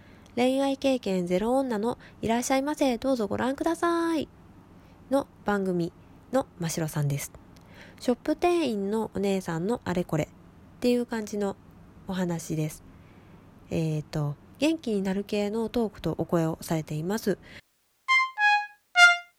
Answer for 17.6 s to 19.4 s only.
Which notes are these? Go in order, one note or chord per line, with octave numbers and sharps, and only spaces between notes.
C6
G#5
F5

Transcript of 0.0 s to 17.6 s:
恋愛経験ゼロ女のいらっしゃいませどうぞご覧ください。の番組のましろさんです。ショップ店員のお姉さんのあれこれっていう感じのお話です。えっ、ー、と元気になる系のトークとお声をされています。